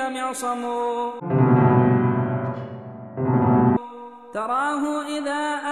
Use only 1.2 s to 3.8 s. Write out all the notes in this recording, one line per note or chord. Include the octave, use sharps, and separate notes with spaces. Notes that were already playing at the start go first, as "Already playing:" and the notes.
Already playing: D3 F3
C3
B2
A2
G2 B2
A2
C3
B2
A2
G2 B2
A2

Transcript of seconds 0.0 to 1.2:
معصم.